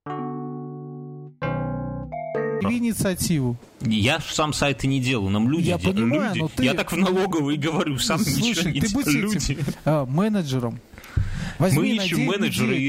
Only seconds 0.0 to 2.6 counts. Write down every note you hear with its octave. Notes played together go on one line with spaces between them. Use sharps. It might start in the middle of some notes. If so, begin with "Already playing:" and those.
D3 F#4
B3
B1 D#3 B3 C#4 C5
E5 F5
D3 A3 A#3 A4 B4 A#6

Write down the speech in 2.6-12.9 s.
прояви инициативу. Я сам сайты не делаю, нам люди Я делают. понимаю, люди. но ты... Я так в налоговой говорю, сам Слушай, ничего не ты будь люди. Этим, а, менеджером Возьми, Мы ищем менеджера людей.